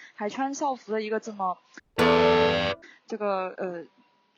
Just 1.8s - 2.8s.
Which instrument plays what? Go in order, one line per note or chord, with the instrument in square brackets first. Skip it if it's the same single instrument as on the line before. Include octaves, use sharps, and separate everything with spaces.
[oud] E2 [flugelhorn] A4 [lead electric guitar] B4 D5